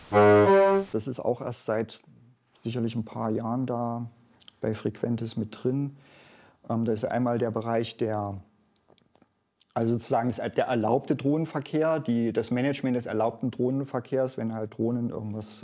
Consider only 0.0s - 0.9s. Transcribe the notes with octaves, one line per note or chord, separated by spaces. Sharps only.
G#2
G3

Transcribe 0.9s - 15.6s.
Das ist auch erst seit sicherlich ein paar Jahren da bei Frequentes mit drin. Ähm, da ist einmal der Bereich der, also sozusagen der erlaubte Drohnenverkehr, die, das Management des erlaubten Drohnenverkehrs, wenn halt Drohnen irgendwas